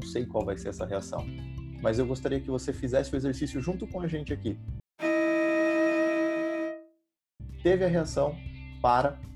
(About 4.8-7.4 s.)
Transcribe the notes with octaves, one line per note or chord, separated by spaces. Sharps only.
E4 D#5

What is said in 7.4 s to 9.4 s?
Teve a reação, para,